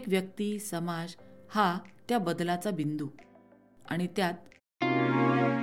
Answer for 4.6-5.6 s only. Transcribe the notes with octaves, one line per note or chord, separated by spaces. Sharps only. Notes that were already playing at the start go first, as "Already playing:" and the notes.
C3 A#3 C4 C#4 D#4 F4 F#4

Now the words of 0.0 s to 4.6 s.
व्यक्ती समाज हा त्या बदलाचा बिंदू. आणि त्यात